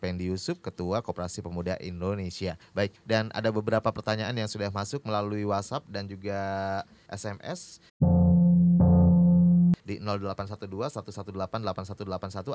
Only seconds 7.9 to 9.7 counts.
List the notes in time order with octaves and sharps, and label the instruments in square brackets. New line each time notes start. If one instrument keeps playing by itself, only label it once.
[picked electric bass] F2 D3 F3
F2 D3 F3